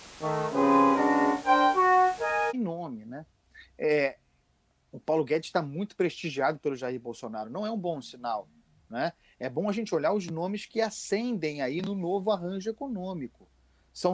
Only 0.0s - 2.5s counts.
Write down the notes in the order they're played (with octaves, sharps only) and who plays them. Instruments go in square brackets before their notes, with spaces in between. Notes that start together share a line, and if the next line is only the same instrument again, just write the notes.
[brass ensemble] D#3 A3
C#3 F3 C4 G4 G#4 B4
C#3 G#3 B3 D4 F#4 A#4
D4 A#4 C5 G5
F#4
A#4 D#5 G#5